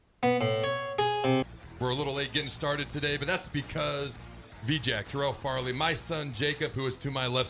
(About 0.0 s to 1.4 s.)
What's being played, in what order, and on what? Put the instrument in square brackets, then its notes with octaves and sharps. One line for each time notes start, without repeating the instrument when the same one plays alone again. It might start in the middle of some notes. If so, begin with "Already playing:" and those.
[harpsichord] B3
A2
C#5
G#4
C3